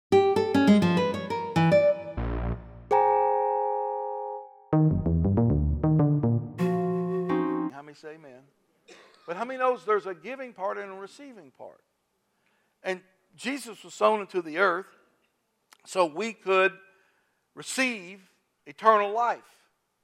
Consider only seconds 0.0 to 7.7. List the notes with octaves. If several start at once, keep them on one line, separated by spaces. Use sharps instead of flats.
G4
A4
C#4
G#3
F3
B4
C#5
A#4
E3
D5
A#1
G#4 C5 G5 G#5 A#5
D#3
F#1
E2
G2
A#2
D2
D#3
D3
A#2
F3 F#4
C4 C#4 D#4